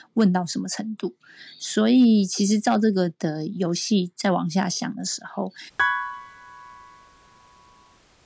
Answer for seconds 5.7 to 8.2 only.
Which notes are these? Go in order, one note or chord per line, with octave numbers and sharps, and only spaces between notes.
B5 C#6 F#6 G#6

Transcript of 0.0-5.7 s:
问到什么程度。所以，其实照这个的游戏再往下想的时候，